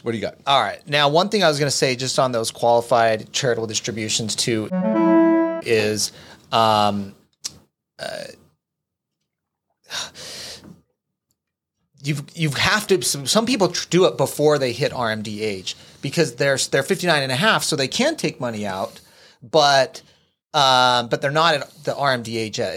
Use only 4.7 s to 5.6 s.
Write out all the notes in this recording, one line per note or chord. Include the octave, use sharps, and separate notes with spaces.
F#3
A3
E4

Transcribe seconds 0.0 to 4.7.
What do you got? All right. Now, one thing I was going to say just on those qualified charitable distributions too